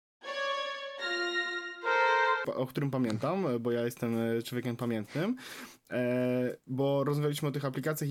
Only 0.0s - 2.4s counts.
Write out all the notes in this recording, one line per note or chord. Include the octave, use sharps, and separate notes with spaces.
C#5 D5 G#6
F4 F6 A#6
A4 A#4 C5